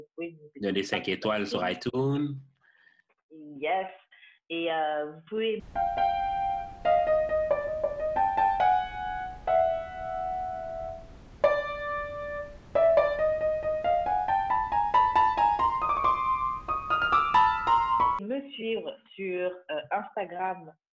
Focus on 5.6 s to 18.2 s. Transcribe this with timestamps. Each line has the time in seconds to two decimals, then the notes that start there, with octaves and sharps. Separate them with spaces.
5.75 F5 G5
5.97 F5 G5
6.85 D#5 F5
7.07 D#5
7.29 D#5
7.51 D5
7.67 D#5
7.84 D5
8.00 D#5
8.16 G5 A5
8.37 G5 A5
8.60 F#5 G#5
9.47 E5 F#5
11.44 D5
12.75 D5 E5
12.97 D5
13.19 D#5
13.41 D#5
13.63 D#5
13.84 D#5 F5
14.06 F#5 G#5
14.28 G5 A5
14.50 A5 B5
14.72 G#5 A#5
14.94 A5 B5
15.15 A5 B5
15.37 G#5 A#5
15.59 A#5 C6
15.82 D#6
15.89 D6
15.97 C#6
16.04 C6 D6
16.68 C#6 D#6
16.90 D#6 F6
17.02 F6
17.12 D6 E6
17.34 A5 B5
17.67 A#5 C6
18.00 B5 C#6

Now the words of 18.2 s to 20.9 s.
me suivre sur Instagram